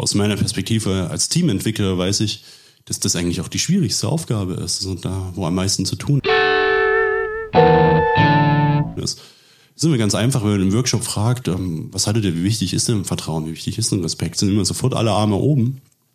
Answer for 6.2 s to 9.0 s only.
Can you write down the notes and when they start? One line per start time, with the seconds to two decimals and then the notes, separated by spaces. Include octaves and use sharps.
6.26 G4 A4 F#5
7.55 D#2 E3 A#4 B4 F#5 A5
8.17 A1 D3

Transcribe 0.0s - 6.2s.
Aus meiner Perspektive als Teamentwickler weiß ich, dass das eigentlich auch die schwierigste Aufgabe ist und da, wo am meisten zu tun